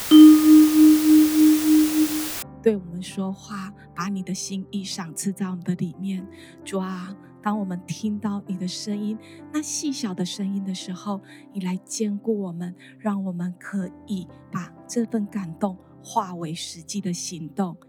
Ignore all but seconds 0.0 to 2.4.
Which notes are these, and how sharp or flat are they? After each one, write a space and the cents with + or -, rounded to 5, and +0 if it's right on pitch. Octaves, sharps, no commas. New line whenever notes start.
D#4 -15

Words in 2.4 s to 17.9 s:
对我们说话，把你的心意赏赐在我们的里面。主啊，当我们听到你的声音，那细小的声音的时候，你来坚固我们，让我们可以把这份感动化为实际的行动。